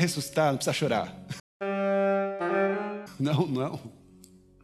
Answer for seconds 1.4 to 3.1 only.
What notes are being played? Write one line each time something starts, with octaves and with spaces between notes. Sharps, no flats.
G3
F3
G3
G3
G#3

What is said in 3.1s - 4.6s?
Não, não.